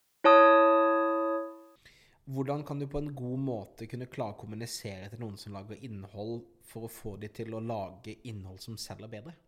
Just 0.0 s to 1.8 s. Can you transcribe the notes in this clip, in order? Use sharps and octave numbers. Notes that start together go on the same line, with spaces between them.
E4 C#5 A5 D#6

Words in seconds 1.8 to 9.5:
Hvordan, kan du på en god måte kunne klare å kommunisere til noen som lager innhold, for å få de til å lage innhold som selger bedre?